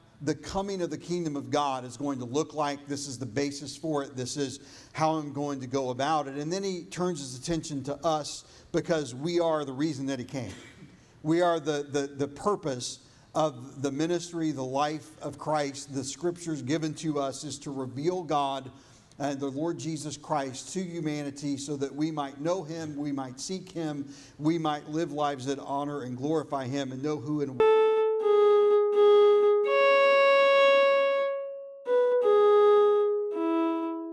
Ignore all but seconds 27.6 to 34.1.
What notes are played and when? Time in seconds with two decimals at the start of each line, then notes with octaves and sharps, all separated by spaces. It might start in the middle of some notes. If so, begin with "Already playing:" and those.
Already playing: A4
28.22 G#4
28.94 G#4
29.67 C#5
31.87 B4
32.23 G#4
33.33 E4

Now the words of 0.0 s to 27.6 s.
the coming of the kingdom of God is going to look like. This is the basis for it. This is how I'm going to go about it. And then he turns his attention to us because we are the reason that he came. We are the, the, the purpose of the ministry, the life of Christ. The scriptures given to us is to reveal God and the Lord Jesus Christ to humanity so that we might know him, we might seek him, we might live lives that honor and glorify him and know who and